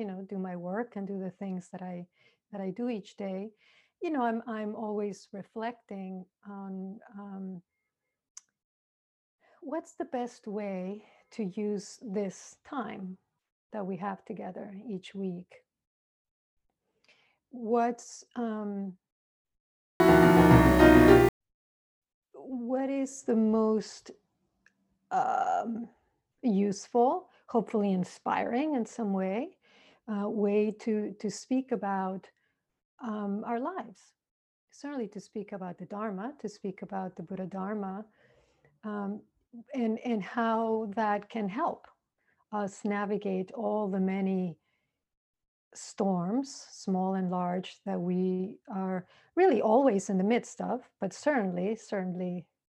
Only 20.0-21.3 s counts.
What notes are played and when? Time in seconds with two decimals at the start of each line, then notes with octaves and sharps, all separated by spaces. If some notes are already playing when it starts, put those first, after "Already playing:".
Already playing: F3 E4 F#4
20.08 D#2
20.22 F3
20.37 D#2
20.51 C2
20.66 F#3
20.79 B2 D#4 F4
20.94 B2
21.08 F4 G4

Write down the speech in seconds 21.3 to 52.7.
what is the most um, useful, hopefully inspiring in some way, uh, way to, to speak about um, our lives. Certainly to speak about the Dharma, to speak about the Buddha Dharma, um, and, and how that can help us navigate all the many storms, small and large, that we are really always in the midst of, but certainly, certainly